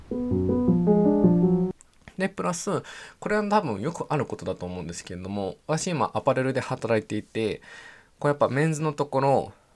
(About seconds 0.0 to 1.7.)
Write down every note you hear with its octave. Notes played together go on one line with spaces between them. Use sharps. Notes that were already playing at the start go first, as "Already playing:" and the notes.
B3
F#2
B3
F3
G#3
D4
F3
F#3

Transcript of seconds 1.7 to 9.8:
で、プラス、これは多分よくあることだと思うんですけれども、私今アパレルで働いていて、これやっぱメンズのところ、